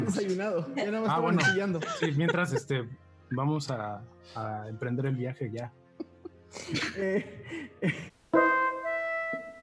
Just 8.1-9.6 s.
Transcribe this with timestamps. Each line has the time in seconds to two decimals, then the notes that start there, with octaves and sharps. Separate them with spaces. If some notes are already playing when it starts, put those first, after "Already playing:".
8.34 E4 B4 C5 D#5
8.84 E5